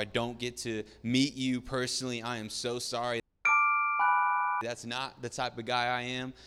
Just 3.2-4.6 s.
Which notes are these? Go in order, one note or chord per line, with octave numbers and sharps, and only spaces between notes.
A5 D6 F6 D7
G#5 B5 F#6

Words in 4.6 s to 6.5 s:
That's not the type of guy I am.